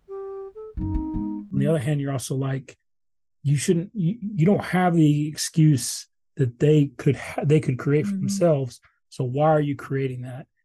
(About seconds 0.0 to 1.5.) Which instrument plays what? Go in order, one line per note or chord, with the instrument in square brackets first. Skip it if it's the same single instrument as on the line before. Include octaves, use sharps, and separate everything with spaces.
[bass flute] G4
A4
[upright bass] F#2 F#3 [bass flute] D#4
[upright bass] C4
G#3 B3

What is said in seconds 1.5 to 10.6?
the mm-hmm. other hand you're also like you shouldn't you, you don't have the excuse that they could ha- they could create for mm-hmm. themselves so why are you creating that